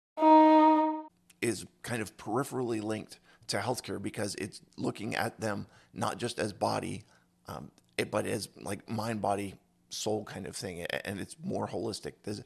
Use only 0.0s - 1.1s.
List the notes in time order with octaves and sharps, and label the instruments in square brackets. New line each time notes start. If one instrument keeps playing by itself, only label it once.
[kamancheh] D#4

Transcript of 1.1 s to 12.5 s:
is kind of peripherally linked to healthcare because it's looking at them not just as body, um, it, but as like mind, body, soul kind of thing, and it's more holistic.